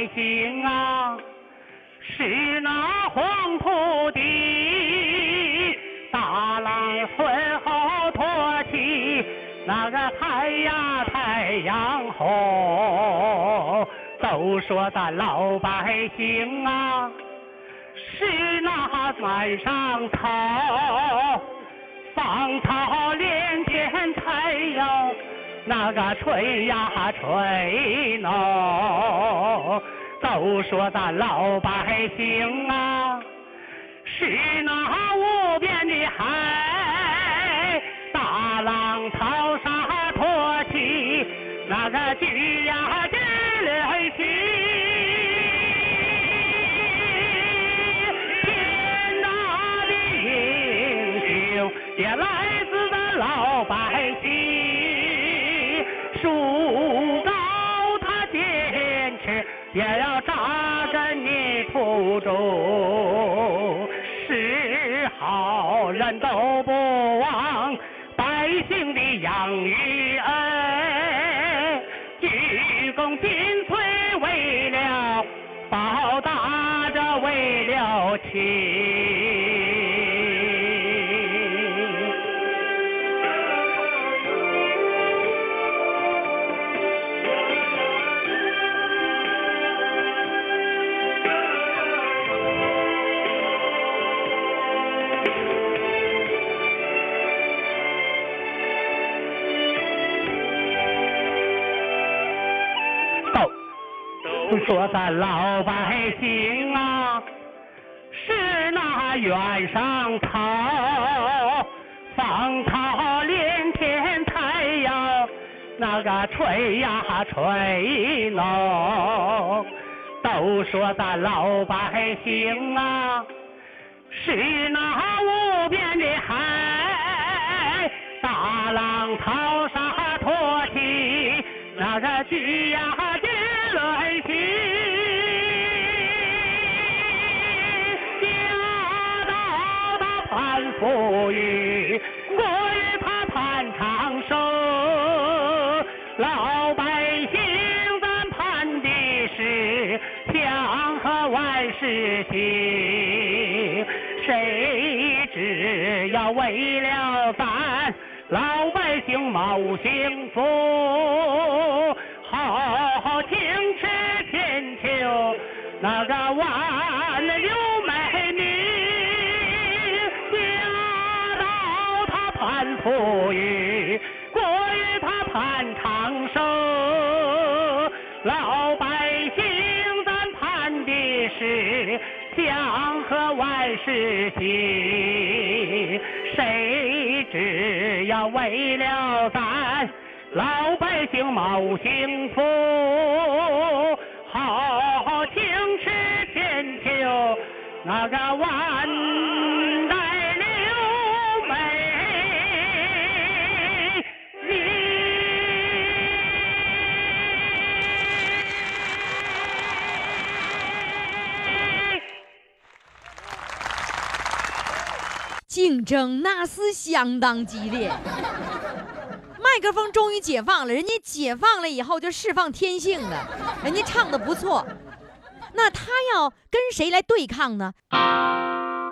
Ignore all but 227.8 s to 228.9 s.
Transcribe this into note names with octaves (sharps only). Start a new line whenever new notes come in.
C4 F4 G4 A#4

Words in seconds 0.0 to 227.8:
姓啊，是那黄土地，大浪混后托起。那个太呀太阳红，都说咱老百姓啊，是那满上草，芳草连天彩呀，那个吹呀吹浓，都说咱老百姓啊，是那无边的海。浪淘沙说咱老百姓啊，是那原上草，芳草连天太阳，那个吹呀吹浓。都说咱老百姓啊，是那无边的海，大浪淘沙托起，那个巨呀盼是祥和万事兴，谁知要为了咱老百姓谋幸福，好好听吃千秋那个万竞争那是相当激烈。麦克风终于解放了，人家解放了以后就释放天性了，人家唱的不错。那他要跟谁来对抗呢？